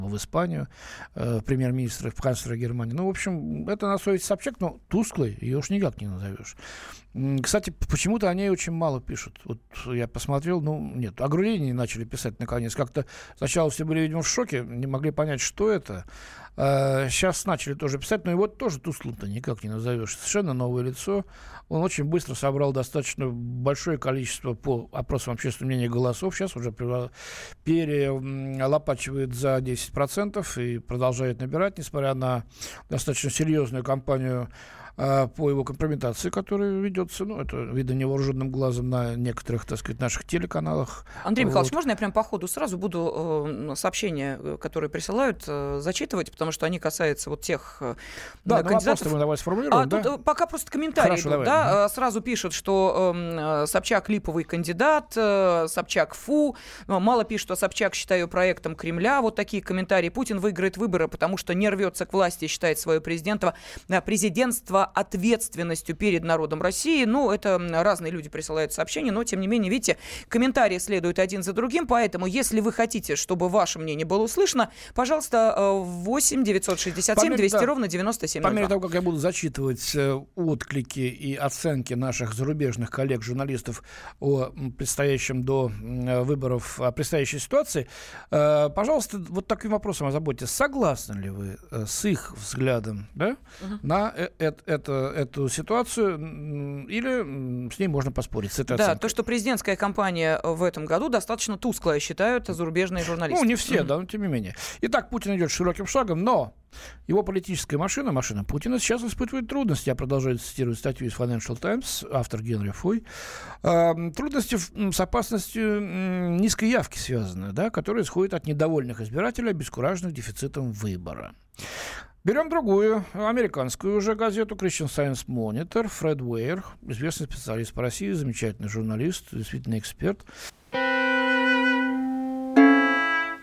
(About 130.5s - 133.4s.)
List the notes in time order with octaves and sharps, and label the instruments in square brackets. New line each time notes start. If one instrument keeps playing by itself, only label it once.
[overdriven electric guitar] C4 [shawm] B4
[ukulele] C#4 A4 F5 [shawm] E4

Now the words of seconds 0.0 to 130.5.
бы в Испанию, э, премьер-министр, канцлера Германии. Ну, в общем, это на совести Собчак, но тусклый ее уж никак не назовешь. Кстати, почему-то о ней очень мало пишут. Вот я посмотрел, ну, нет, о Грудине начали писать наконец. Как-то сначала все были, видимо, в шоке, не могли понять, что это. А, сейчас начали тоже писать, но его тоже тусклым-то никак не назовешь. Совершенно новое лицо. Он очень быстро собрал достаточно большое количество по опросам общественного мнения голосов. Сейчас уже перелопачивает за 10% и продолжает набирать, несмотря на достаточно серьезную кампанию а, по его компрометации, которая ведется, ну, это видно невооруженным глазом на некоторых, так сказать, наших телеканалах. Андрей Михайлович, вот. можно я прям по ходу сразу буду э, сообщения, э, которые присылают, э, зачитывать, потому что они касаются вот тех э, да, ну, кандидатов. Ну, мы давай сформулируем, а, да? Тут э, пока просто комментарии Хорошо, идут, давай. да, угу. сразу пишут, что э, Собчак липовый кандидат, э, Собчак фу, мало пишут, что Собчак считаю проектом Кремля, вот такие комментарии. Путин выиграет выборы, потому что не рвется к власти, считает свое президентство, президентство ответственностью перед народом России. Ну, это разные люди присылают сообщения, но, тем не менее, видите, комментарии следуют один за другим, поэтому, если вы хотите, чтобы ваше мнение было услышано, пожалуйста, 8 967 200 да, ровно 97 По мере того, как я буду зачитывать э, отклики и оценки наших зарубежных коллег-журналистов о предстоящем до выборов, о предстоящей ситуации, э, пожалуйста, вот таким вопросом озаботьтесь. Согласны ли вы э, с их взглядом да, угу. на это, эту ситуацию или с ней можно поспорить? С этой да, оценкой? то, что президентская кампания в этом году достаточно тусклая, считают зарубежные журналисты. Ну, не все, угу. да, но тем не менее. Итак, Путин идет широким шагом, но его политическая машина, машина Путина, сейчас испытывает трудности. Я продолжаю цитировать статью из Financial Times, автор Генри Фуй. Э, трудности с опасностью низкой явки связаны, да, которые исходят от недовольных избирателей, обескураженных дефицитом выбора. Берем другую, американскую уже газету Christian Science Monitor. Фред Уэйр, известный специалист по России, замечательный журналист, действительно эксперт,